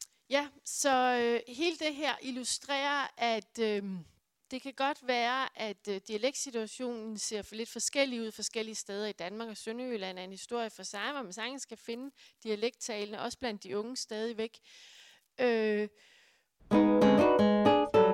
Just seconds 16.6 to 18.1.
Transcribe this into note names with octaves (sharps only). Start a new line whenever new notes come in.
G#3 B3 D#4
D3 G#3 C4 C#4
D4 D#4 F4 F#4 B4
G#3
D4 G#4
F#3 G3 A4